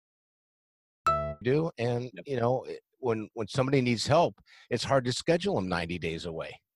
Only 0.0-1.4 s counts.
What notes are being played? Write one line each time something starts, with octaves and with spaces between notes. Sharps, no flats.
D2 E5 E6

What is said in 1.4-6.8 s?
do and yep. you know when when somebody needs help it's hard to schedule them 90 days away